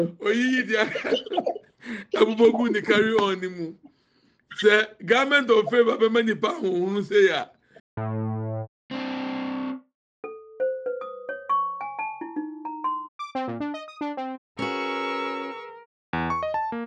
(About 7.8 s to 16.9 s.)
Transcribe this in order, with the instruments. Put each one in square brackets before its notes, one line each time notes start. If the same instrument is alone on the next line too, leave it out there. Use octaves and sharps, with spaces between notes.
[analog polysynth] A2
[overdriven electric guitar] C4 D4
[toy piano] A4
C5
B4
D#6
C#5
C#6
G#5
A5
E4
D#4
A#5
C6
[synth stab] D6
C4
A#2
D4
D#5
D#6
D4
C4
[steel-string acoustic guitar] C#4 F#4 [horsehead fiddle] G#4 B4 [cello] A#4 [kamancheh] C#6 E6
[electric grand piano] E2
C#6
D#5
A5
A#3